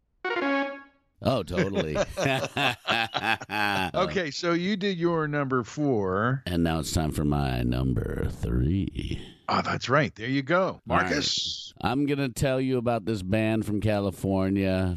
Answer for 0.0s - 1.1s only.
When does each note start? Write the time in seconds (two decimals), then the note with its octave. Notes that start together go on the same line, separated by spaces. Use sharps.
0.25 F#4
0.30 A#4
0.36 F4
0.42 C#4